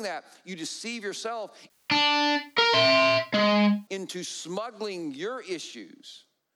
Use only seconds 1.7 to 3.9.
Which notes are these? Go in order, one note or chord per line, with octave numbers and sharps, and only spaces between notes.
D4
A#4
E5 C6
G#3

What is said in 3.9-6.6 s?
into smuggling your issues